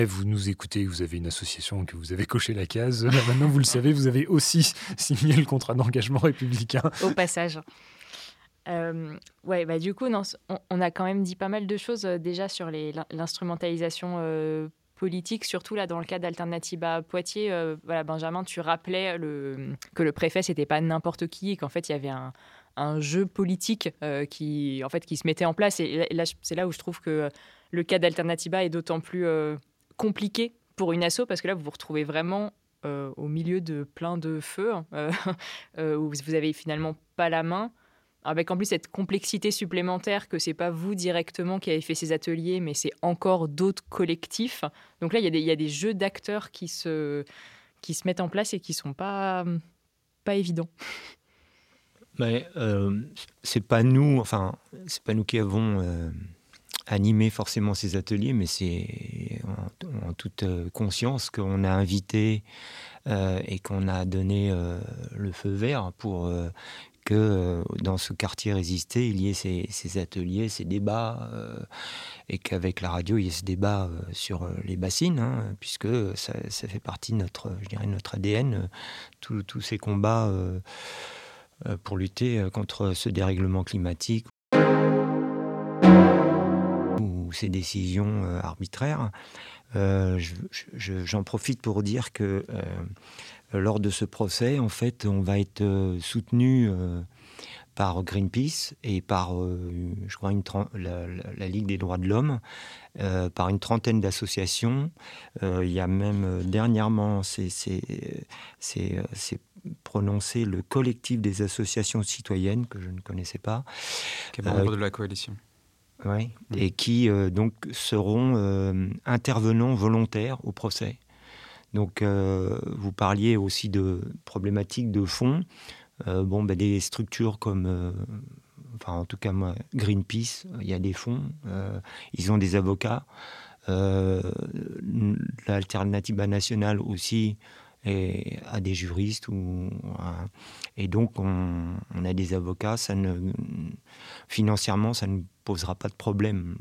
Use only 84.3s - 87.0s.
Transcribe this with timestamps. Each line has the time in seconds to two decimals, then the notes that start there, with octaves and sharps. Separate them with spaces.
84.52 D#3 G#3 C4
85.82 F#2 D#3 F#3 C4 E4